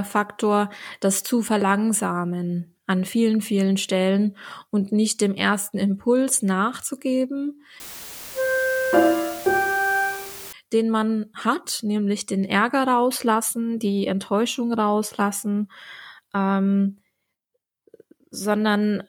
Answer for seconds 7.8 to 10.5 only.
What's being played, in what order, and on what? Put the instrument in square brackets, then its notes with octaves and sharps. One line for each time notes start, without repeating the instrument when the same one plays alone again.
[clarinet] C5
[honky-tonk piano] E4 D5 F5
[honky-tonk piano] G4 [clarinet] G5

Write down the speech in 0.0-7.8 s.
Faktor, das zu verlangsamen an vielen, vielen Stellen und nicht dem ersten Impuls nachzugeben,